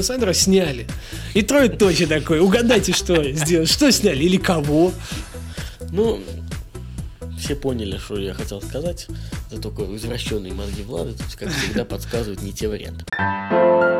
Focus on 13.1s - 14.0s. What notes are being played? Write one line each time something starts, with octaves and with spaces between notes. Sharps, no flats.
A6
G2 G6
F3 A3 C4 F4
F6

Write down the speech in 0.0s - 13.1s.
Insider сняли». И трое точно такой. Угадайте, что сделали. Что сняли или кого. Ну, все поняли, что я хотел сказать. За только извращенные мозги Влада, тут, как всегда, подсказывают не те варианты.